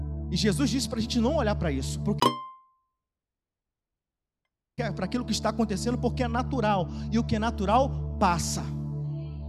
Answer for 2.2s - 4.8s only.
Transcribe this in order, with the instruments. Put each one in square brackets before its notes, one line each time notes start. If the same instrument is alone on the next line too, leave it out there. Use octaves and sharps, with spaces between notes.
[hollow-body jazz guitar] B5 C6